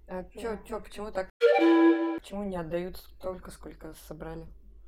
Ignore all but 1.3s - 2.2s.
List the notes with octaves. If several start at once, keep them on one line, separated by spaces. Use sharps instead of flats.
A#4
D5
G5
E4